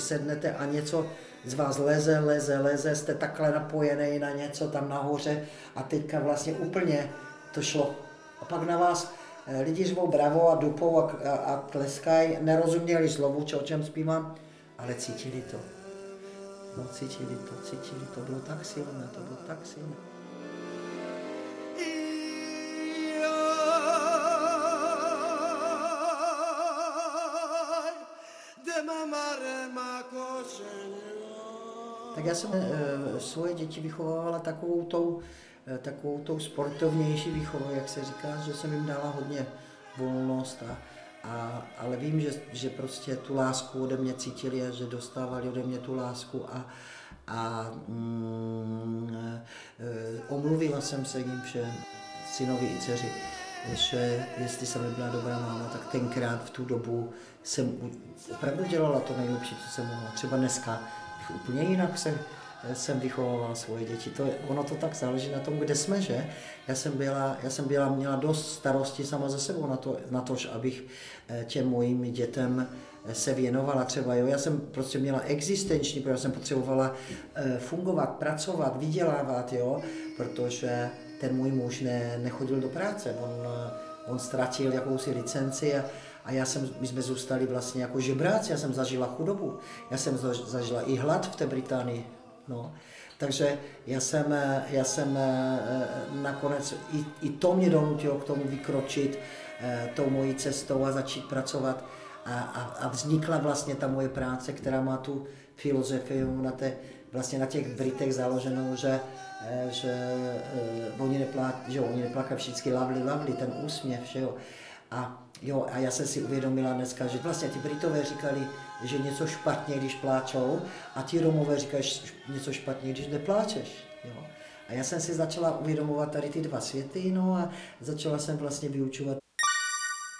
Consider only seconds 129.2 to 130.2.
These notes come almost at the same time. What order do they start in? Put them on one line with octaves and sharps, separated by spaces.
A#6 D6 F#6